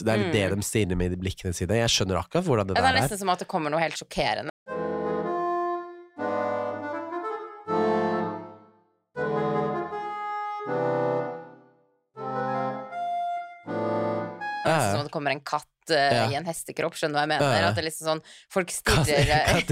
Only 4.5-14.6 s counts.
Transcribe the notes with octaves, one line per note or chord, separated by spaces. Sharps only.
F2 E3 G#3 C5
G#4
F4
G#2 G#3 B3 D4
D4
E4
F4
A4
G#4
G#2 F3 A3 A4
E2 D3 G#3 B4
G#4
G#4
F4
G#4
C3 E3 B3 D4
C3 G#3 C4 A4
B4
G#5
F5
F5
A2 F3 B3 D4
G#5